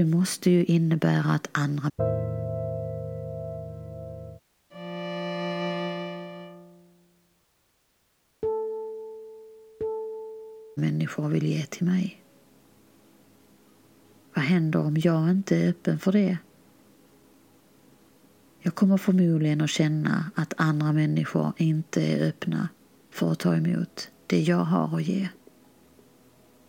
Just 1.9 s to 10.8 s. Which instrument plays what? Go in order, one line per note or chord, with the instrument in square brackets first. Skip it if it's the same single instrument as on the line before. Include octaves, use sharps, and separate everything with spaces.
[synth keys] E2 A2 D#3 A#4 C5 E5
[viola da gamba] F3 D5
[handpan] A4
A4